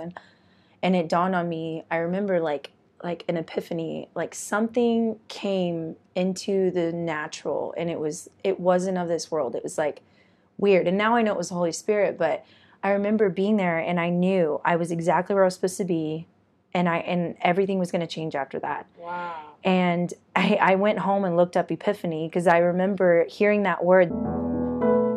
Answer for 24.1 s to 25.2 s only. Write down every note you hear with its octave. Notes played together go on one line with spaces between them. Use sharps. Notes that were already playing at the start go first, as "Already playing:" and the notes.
Already playing: E1 A3
E2
B2
A3 B4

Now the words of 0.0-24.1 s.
And and it dawned on me. I remember like like an epiphany, like something came into the natural, and it was it wasn't of this world. It was like weird. And now I know it was the Holy Spirit, but I remember being there and I knew I was exactly where I was supposed to be and I and everything was going to change after that. Wow. And I, I went home and looked up epiphany because I remember hearing that word.